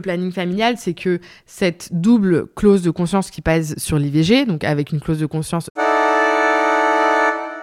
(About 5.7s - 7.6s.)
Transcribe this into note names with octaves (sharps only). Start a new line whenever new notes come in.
D#4 E4 A4 D5 F#5